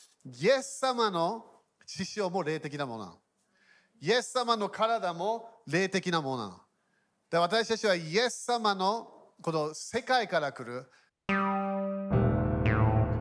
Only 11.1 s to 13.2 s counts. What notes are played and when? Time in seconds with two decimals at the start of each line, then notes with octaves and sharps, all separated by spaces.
11.29 G3 D#6
12.11 D#1 G#1 C3
12.65 A2